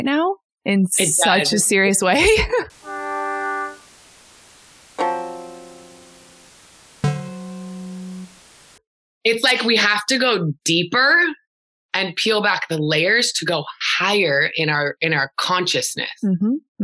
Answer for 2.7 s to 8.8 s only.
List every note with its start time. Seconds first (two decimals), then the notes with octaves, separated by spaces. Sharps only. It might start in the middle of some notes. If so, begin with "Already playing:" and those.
2.84 D4 G4
4.99 F3 F#3 C4
7.04 D3 F#3 C5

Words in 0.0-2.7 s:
now in it such does. a serious way?